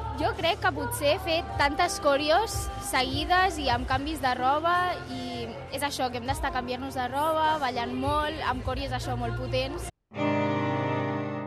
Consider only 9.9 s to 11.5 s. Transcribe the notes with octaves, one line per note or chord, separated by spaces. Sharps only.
G#2 C3 D#3 D4